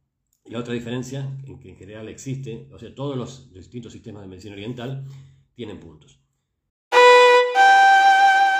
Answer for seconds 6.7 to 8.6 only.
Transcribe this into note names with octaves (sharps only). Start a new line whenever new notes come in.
B4
G5